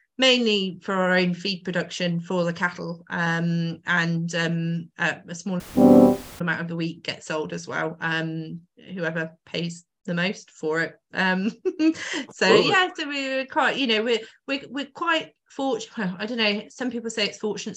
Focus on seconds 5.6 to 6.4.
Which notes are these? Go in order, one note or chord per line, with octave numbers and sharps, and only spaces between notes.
E2 B2 G3 B3 C4 D4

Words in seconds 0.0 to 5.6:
mainly for our own feed production for the cattle um, and um, a, a, small